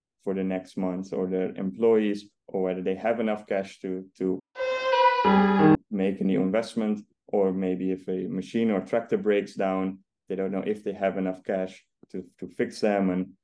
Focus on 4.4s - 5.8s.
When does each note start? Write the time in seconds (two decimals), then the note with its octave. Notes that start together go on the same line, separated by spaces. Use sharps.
4.58 C5
4.92 B4
5.24 G3 G#4
5.59 D#3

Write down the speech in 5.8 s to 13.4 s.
make a new investment or maybe if a machine or tractor breaks down they don't know if they have enough cash to to fix them and